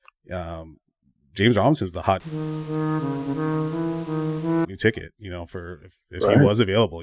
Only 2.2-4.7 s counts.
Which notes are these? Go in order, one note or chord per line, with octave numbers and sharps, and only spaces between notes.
E3
D#3
D#3
C#3
C#3
D#3
E3
D#3
E3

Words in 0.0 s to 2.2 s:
um, James Robinson's the hot